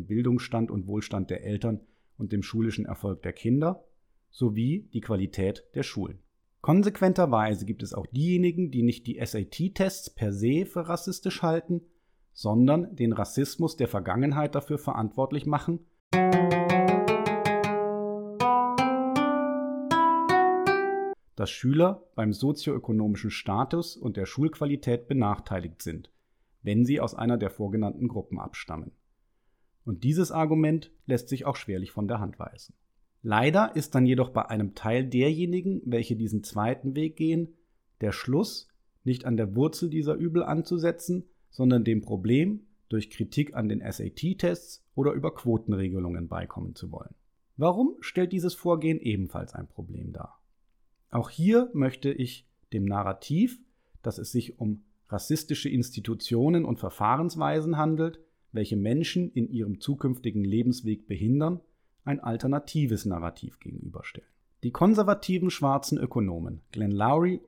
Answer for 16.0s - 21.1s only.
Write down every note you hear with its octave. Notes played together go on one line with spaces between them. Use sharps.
F#3
F3
F3
F#3
G#3
A3
G#3
G#3
G#3
B3
C4
D4
E4
F#4
G4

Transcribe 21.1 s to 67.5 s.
dass Schüler beim sozioökonomischen Status und der Schulqualität benachteiligt sind, wenn sie aus einer der vorgenannten Gruppen abstammen. Und dieses Argument lässt sich auch schwerlich von der Hand weisen. Leider ist dann jedoch bei einem Teil derjenigen, welche diesen zweiten Weg gehen, der Schluss, nicht an der Wurzel dieser Übel anzusetzen, sondern dem Problem durch Kritik an den SAT-Tests oder über Quotenregelungen beikommen zu wollen. Warum stellt dieses Vorgehen ebenfalls ein Problem dar? Auch hier möchte ich dem Narrativ, dass es sich um rassistische Institutionen und Verfahrensweisen handelt, welche Menschen in ihrem zukünftigen Lebensweg behindern, ein alternatives Narrativ gegenüberstellen. Die konservativen schwarzen Ökonomen Glenn Lowry